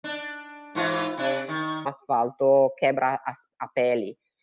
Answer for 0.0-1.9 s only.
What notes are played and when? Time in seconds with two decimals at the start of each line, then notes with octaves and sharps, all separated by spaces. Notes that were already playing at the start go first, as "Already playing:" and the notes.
0.04 D4
0.75 G#2 E3 F4
1.17 C3 D4
1.48 D#3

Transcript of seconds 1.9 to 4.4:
asfalto, quebra a, a pele.